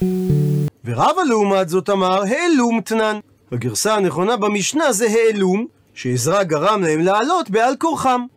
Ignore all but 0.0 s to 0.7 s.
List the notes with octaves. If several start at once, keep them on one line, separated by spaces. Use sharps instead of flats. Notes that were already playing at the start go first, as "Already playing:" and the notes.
F#3
D3